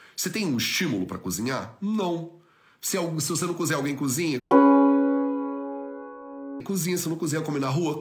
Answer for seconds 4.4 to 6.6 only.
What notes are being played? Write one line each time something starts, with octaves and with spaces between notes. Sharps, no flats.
C#4 G#4 B4